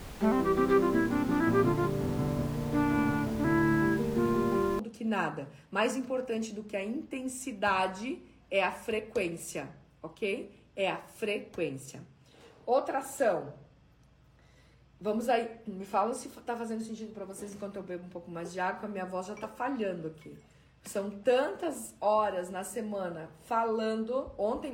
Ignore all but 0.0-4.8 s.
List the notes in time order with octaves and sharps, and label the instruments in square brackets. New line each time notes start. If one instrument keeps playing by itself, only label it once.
[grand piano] G3 [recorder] A3
[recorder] C4
[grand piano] E3
[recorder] G4
[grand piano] C4 [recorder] G4
[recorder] G4
[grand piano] G3
[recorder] F4
[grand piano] A#2 [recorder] E4
[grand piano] C4 [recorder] D4
[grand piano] F3 [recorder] D4
[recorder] E4
[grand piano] A#1
[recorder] G4
[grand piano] D3 [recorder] F4
[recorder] F4
[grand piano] G3
E2
D3
A#1
A#3
[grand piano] A#3 [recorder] D4
[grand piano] A2
D3
D2
[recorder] D4
[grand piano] D3 [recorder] E4
[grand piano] D2
G3
A#3
[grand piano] A#2 [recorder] F4
[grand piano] G3
G3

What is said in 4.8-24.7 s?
do que nada. Mais importante do que a intensidade é a frequência, ok? É a frequência. Outra ação. Vamos aí, me falam se tá fazendo sentido para vocês enquanto eu bebo um pouco mais de água, a minha voz já tá falhando aqui. São tantas horas na semana falando. Ontem